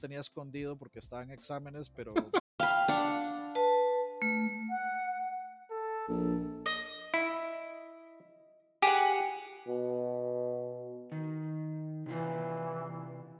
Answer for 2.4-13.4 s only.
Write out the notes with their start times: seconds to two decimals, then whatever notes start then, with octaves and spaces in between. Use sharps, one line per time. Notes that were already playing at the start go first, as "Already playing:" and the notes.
2.60 F5 G5 B5
2.88 D4 F5 F#5
3.55 B4 A5
4.22 A3
4.69 F#5
5.71 A4
6.08 A#1 A4
6.66 D#5
7.14 E4
8.82 G4 G#4 B4 F#5
9.67 B2
11.12 D#3
12.06 C3 E3 E4 F4